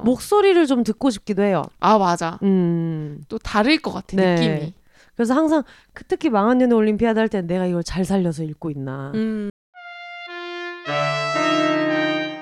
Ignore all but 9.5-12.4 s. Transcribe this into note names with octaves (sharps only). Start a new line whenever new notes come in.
F5
F4
D3 E5
D3 F3 D#4
G5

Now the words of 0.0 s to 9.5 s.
목소리를 좀 듣고 싶기도 해요. 아 맞아. 음, 또 다를 것 같아 네. 느낌이. 그래서 항상 그 특히 망한 연애 올림피아드 할때 내가 이걸 잘 살려서 읽고 있나 음.